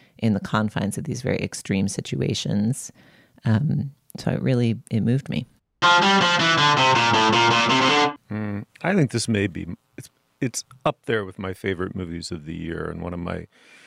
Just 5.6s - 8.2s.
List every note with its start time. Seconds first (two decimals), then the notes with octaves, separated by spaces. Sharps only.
5.84 F3
6.03 G3
6.21 F3
6.40 E3
6.58 D3
6.77 C3
6.96 A#2
7.14 A2
7.33 A#2
7.51 A#2
7.70 C3
7.82 C3
7.89 D3